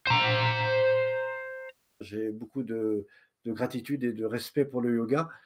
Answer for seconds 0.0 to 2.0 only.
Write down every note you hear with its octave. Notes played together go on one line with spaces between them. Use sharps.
C5 A#5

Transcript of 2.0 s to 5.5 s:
J'ai beaucoup de, gratitude et de respect pour le yoga,